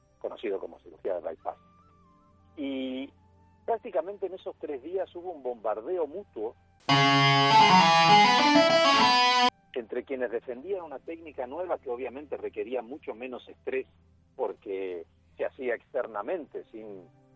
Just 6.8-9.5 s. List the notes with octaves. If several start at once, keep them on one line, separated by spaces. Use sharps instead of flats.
C#3
A3
G#3
F#3
E3
G#3
B3
D4
E4
E4
C#4
A3
B3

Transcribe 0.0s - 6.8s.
conocido como cirugía del bypass. Y prácticamente en esos tres días hubo un bombardeo mutuo